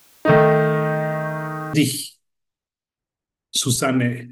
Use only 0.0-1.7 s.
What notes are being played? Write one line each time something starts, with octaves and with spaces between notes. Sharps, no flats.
D#3 A3 D#4